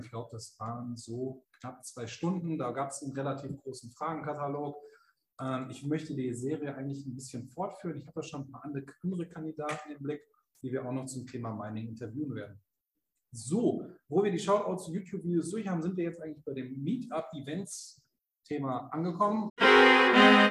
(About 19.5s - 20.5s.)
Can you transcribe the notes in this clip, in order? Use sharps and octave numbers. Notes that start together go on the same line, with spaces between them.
C4 F#4 G#4 A#4 B4
G#3 B3 C4 D#5